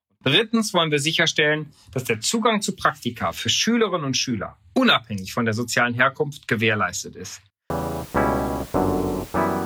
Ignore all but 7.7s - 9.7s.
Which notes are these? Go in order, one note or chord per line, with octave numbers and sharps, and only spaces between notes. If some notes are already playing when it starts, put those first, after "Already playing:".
Already playing: E2 C#3 E3 G3
C#2 B2 G3 C#4 E4
G1 F#2 D3
F#2 E3 G3 B3 E4